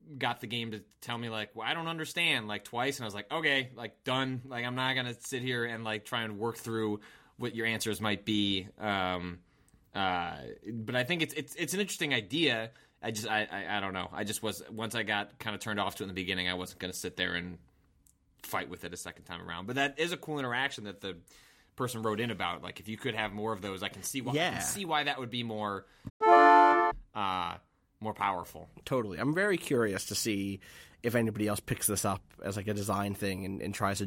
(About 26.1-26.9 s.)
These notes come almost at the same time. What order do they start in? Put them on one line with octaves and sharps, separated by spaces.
A4 F4 D5 D4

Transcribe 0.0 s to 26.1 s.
got the game to tell me like, well, I don't understand like twice, and I was like, okay, like done. Like I'm not gonna sit here and like try and work through what your answers might be. Um, uh, but I think it's it's it's an interesting idea. I just I, I I don't know. I just was once I got kind of turned off to it in the beginning, I wasn't gonna sit there and fight with it a second time around. But that is a cool interaction that the person wrote in about. Like if you could have more of those, I can see why I can see why that would be more